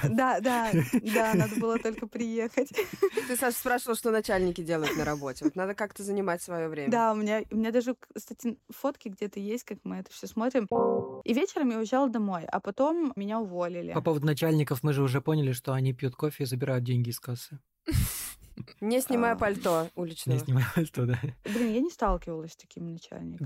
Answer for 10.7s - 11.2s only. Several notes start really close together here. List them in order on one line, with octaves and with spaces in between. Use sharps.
A#3 C4 G3